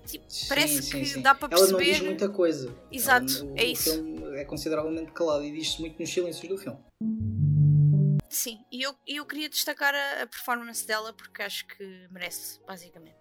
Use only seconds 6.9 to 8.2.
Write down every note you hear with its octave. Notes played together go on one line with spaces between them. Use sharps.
A3
G2
D3
D3
D3
G3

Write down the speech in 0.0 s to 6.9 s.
tipo, parece que dá para Ela não perceber. diz muita coisa. Exato, Ela- o, é isso. O filme é consideravelmente calado e diz-se muito nos silêncios do filme.